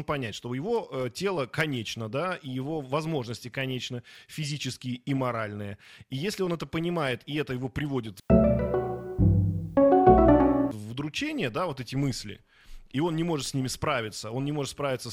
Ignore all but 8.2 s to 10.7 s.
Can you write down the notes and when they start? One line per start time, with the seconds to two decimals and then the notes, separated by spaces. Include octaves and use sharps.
8.30 C#2 B2 F#3 A3 E5 E6
8.44 D5 D6
8.59 B4 B5
8.74 F#4 F#5
9.19 A1 G2 E3
9.77 C#4 C#5
9.92 F#4 F#5
10.06 B1 B2 F#3 A3 F#4 F#5
10.18 E4 E5
10.28 D4 D5
10.40 C#4 C#5